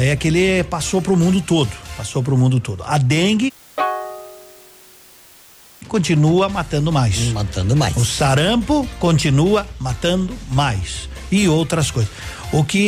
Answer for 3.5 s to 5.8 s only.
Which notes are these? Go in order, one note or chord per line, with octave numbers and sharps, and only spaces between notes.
F#4 G#4 D#5